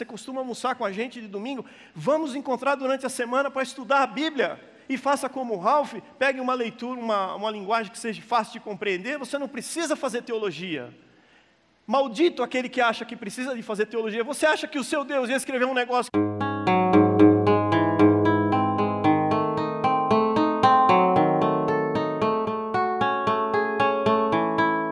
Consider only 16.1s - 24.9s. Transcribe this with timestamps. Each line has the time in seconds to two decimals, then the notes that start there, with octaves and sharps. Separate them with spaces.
16.14 G#2
16.41 C#4
16.67 F#3
16.93 G#2
17.19 G#2
17.47 G#3
17.72 E3
17.99 G#2
18.25 E4
18.52 C4
18.78 G#3
19.04 D#3
19.31 A3
19.57 D#4
19.84 C4
20.11 A3
20.36 D#4
20.63 C4
20.89 F#3
21.16 D#3
21.42 A3
21.68 A4
21.95 D#4
22.22 A3
22.47 A3
22.74 F#4
23.01 C#4
23.27 A3
23.54 G#4
23.80 C#4
24.06 A3
24.32 E3
24.58 E4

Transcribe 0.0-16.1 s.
costuma almoçar com a gente de domingo, vamos encontrar durante a semana para estudar a Bíblia. E faça como o Ralph, pegue uma leitura, uma, uma linguagem que seja fácil de compreender, você não precisa fazer teologia. Maldito aquele que acha que precisa de fazer teologia. Você acha que o seu Deus ia escrever um negócio